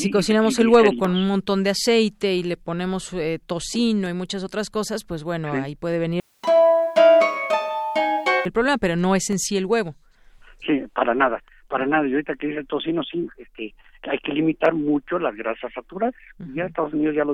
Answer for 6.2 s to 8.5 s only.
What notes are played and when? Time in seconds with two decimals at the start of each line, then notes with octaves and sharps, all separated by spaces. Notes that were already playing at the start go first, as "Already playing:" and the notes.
6.43 E4 B5
6.96 D#4 E4 F5
7.20 C#5 D#5
7.50 D#5 A5
7.96 D#4 G#5
8.26 F#4 C5 F#5 C#6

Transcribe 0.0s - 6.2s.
si cocinamos el huevo con un montón de aceite y le ponemos eh, tocino y muchas otras cosas, pues bueno, ahí puede venir